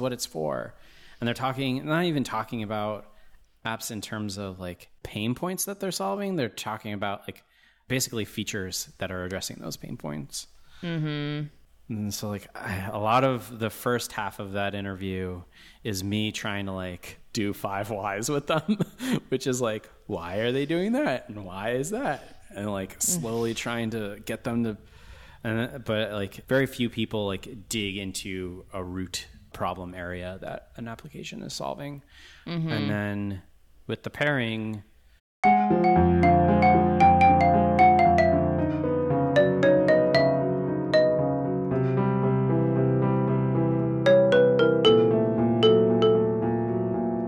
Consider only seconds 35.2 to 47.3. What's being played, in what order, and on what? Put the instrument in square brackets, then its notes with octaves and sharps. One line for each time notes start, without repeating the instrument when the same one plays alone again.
[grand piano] G#3 [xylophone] F#5
[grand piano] F3
[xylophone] F#5
[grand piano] F2
[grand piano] D3 [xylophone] F5
[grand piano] G#3
[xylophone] F#5
[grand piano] F3
[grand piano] F2 [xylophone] G5
[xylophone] G5
[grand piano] D3
[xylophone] F5
[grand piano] G#3
[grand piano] F3 [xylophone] F#5
[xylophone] F5
[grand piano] F2
[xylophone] E5
[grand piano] D3
D#4
B3
C#3
[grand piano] F#3 [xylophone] D5
[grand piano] D#4 [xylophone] C#5
[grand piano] B3 [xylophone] D#5
[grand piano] C#3 [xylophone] E5
[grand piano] F#3
D#4
[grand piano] B3 [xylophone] D#5
[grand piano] C#3
F#3
C3
G3
C3
E3
C3
G3
C3
E3
C3
[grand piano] G3 [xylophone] C#5
[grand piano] C3 [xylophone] B4
[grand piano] E3 [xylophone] A#4
[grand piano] A#2 [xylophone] A4
[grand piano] A3
A#2
[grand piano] F#3 [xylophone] A4
[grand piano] A#2
[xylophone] A4
[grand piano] A3
A#2
F#3
A#2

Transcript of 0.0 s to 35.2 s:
what it's for. And they're talking, not even talking about apps in terms of like pain points that they're solving. They're talking about like basically features that are addressing those pain points. Mm-hmm. And so, like, I, a lot of the first half of that interview is me trying to like do five whys with them, which is like, why are they doing that, and why is that, and like mm. slowly trying to get them to. And but like, very few people like dig into a root problem area that an application is solving, mm-hmm. and then with the pairing.